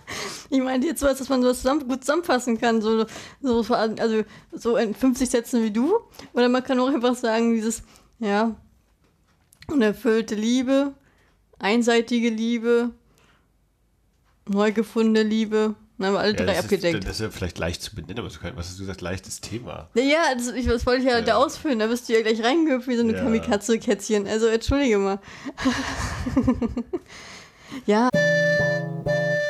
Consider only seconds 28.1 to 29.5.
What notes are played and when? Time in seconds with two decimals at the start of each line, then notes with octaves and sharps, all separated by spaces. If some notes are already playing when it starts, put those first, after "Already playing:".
28.13 C#3 E3 D5
28.59 C#3 E3
29.06 C#3 E3 D5